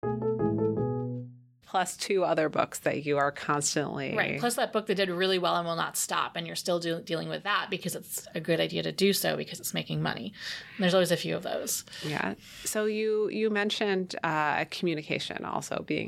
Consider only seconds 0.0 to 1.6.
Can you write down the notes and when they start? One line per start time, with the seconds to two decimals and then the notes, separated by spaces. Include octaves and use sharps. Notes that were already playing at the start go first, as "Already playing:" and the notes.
0.03 B2 A3 G#4
0.22 A4
0.39 A2 E3 G#3 G#4
0.58 A4
0.77 B2 B3 G#4